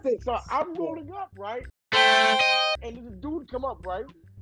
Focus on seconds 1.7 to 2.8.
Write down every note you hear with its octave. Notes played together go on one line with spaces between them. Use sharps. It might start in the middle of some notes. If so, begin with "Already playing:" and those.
A3 C5 G5
D#5